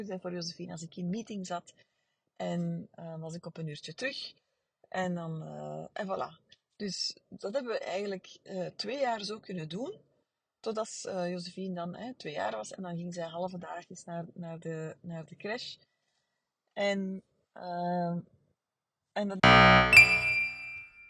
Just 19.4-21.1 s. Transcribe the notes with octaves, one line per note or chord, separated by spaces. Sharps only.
B1
D7 E7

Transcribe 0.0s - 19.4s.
zij voor Josephine als ik in meeting zat. En was ik op een uurtje terug. En dan, en voilà. Dus dat hebben we eigenlijk uh, twee jaar zo kunnen doen. Totdat uh, Josephine dan twee jaar was en dan ging zij halve dagjes naar, naar, de, naar de crash. En, uh, en dat